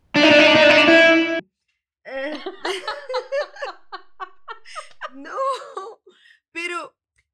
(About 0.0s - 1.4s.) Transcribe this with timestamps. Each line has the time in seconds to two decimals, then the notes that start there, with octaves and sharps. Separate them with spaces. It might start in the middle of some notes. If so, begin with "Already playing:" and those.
0.16 D4
0.24 D#4
0.31 D4
0.40 D#4
0.47 D4
0.56 D#4
0.63 D4
0.70 D#4
0.78 D4
0.88 E4